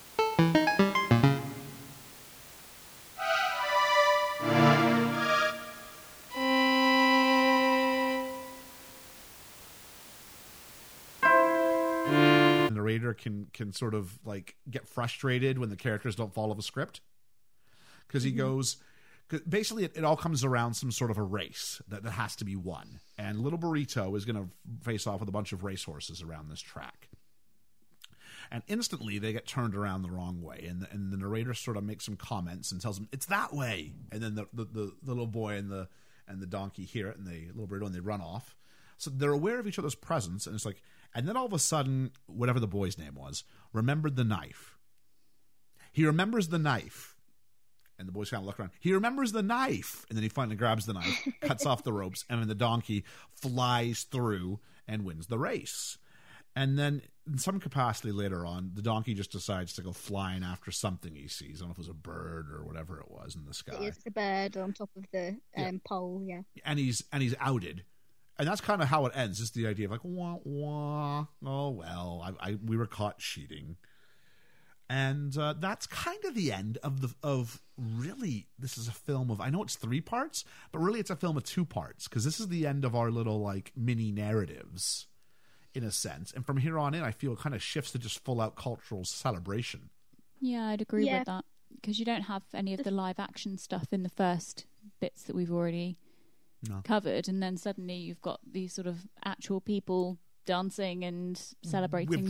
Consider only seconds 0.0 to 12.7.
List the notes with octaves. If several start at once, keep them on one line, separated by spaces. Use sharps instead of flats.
A4
E3
D#4
G#5
G3
C6
A#2
C#3
E5 F#5 G5 D#6 F6 F#6
D5 B5
A#2 D3 E4 D5 F5
A#3
D#5 D6 F6 G#6
C4 B5
E4 C5
D3 F4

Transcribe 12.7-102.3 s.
the narrator can can sort of like get frustrated when the characters don't follow the script. Because he mm-hmm. goes. 'cause basically, it, it all comes around some sort of a race that, that has to be won, and Little Burrito is going to face off with a bunch of racehorses around this track. And instantly they get turned around the wrong way and the, and the narrator sort of makes some comments and tells them it's that way! And then the, the, the, the little boy and the and the donkey hear it and the little burrito and they run off so they're aware of each other's presence and it's like and then all of a sudden whatever the boy's name was remembered the knife he remembers the knife and the boys kind of look around. He remembers the knife, and then he finally grabs the knife, cuts off the ropes, and then the donkey flies through and wins the race. And then, in some capacity later on, the donkey just decides to go flying after something he sees. I don't know if it was a bird or whatever it was in the sky. It's the bird on top of the um, pole. Yeah. And he's and he's outed. And that's kind of how it ends. Just the idea of like, wah wah. Oh well, I, I we were caught cheating. And uh, that's kind of the end of the of really. This is a film of I know it's three parts, but really it's a film of two parts because this is the end of our little like mini narratives, in a sense. And from here on in, I feel it kind of shifts to just full out cultural celebration. Yeah, I'd agree Yeah. with that because you don't have any of the live action stuff in the first bits that we've already No. covered, and then suddenly you've got these sort of actual people dancing and celebrating With-